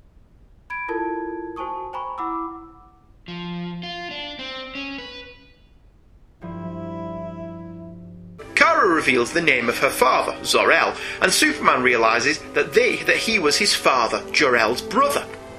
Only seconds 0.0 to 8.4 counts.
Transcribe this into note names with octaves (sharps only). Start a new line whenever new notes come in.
B5 G#6 D7
E4 F4 A4 A#4 A5 G#6
F#4 C5 G#5 A5 C#6 D#6
C5 G5 G#5 A#5 B5 C#6
E4 F#5 B5 D6 E6
F3
F4
D4
C4
C#4
B4
G2 F3 E4